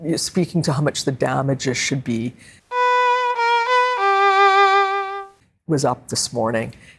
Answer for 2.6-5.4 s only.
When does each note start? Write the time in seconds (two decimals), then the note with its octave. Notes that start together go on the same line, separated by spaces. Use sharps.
2.74 B4
3.37 A#4
3.69 B4
4.00 G4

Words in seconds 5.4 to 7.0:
was up this morning,